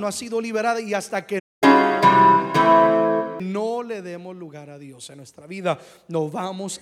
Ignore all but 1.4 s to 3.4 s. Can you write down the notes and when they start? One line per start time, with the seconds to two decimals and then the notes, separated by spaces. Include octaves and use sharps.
1.63 G3 C#4 D#4 F4 F#4 G#4
2.02 C3 E3 F#3 G3
2.54 E3 A3 C4 E4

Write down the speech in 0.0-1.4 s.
no ha sido liberada y hasta que